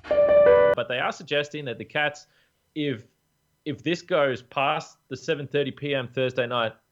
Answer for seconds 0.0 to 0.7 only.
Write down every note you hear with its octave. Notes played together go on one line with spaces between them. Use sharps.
D5
D5
B4